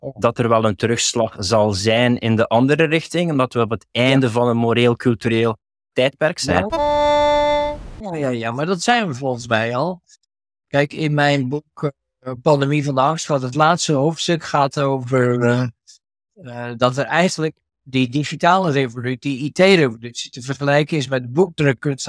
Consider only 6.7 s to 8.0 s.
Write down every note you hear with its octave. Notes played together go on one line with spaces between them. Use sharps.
E4
D4